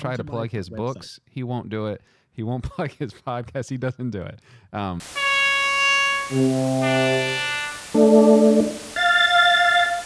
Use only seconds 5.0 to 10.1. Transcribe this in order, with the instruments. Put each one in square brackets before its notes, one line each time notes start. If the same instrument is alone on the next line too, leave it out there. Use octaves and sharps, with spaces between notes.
[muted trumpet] C#5
[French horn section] C3
[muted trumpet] D4
[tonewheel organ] A3 D4
F5 A6